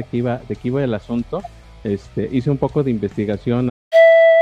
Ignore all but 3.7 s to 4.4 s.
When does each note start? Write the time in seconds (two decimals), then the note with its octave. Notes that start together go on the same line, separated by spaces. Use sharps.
3.93 E5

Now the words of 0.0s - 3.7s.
de qué iba, de qué iba el asunto, este, hice un poco de investigación